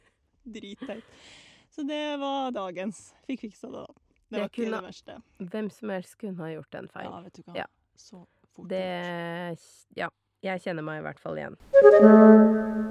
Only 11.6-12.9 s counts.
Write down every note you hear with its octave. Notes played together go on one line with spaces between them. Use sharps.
C#5
G#4
D#5
A3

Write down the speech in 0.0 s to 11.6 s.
Dritteit. Så det var dagens. Fikk fiksa det, da. Det Det var ikke kunne- det verste. Hvem som helst kunne ha gjort en feil. Ja, vet du hva. Ja. Så fort. Det Ja. Jeg kjenner meg i hvert fall igjen.